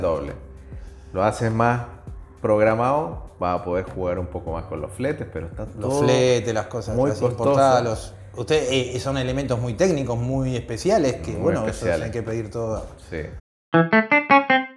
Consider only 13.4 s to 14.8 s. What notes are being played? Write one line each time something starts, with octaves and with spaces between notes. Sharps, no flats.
E3
A3
D4
C#4
C4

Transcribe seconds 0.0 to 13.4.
el doble. Lo haces más programado, vas a poder jugar un poco más con los fletes, pero está Los todo fletes, las cosas muy las importadas, los- Usted, eh, son elementos muy técnicos, muy especiales, que Muy bueno, eso hay que pedir todo, Sí.